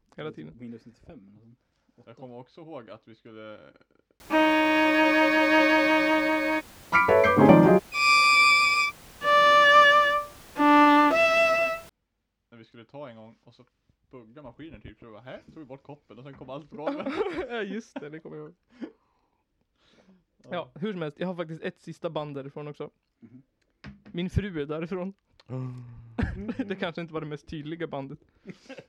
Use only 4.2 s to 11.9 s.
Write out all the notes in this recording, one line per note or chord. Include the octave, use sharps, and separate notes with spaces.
D#4 C#5
B5 D6 F6 B6 C#7 D7
A4 B4 C#5 E5
B4 D6 G6 C7
D3 A3 C4 C#4 D#4 G#4
C#2 D#3 F3 C4 D5 D7
F#3 F4 G4 G#4 D#5
D6 D#7
D5
D4
E5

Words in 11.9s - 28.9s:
när vi skulle ta en gång och så buggade maskinen typ. Så bara, här tog vi bort koppen och sen kom allt golvet. ja just det, det kommer jag ihåg. Ja, hur som helst. Jag har faktiskt ett sista band därifrån också. Mhm. Min fru är därifrån. det kanske inte var det mest tydliga bandet.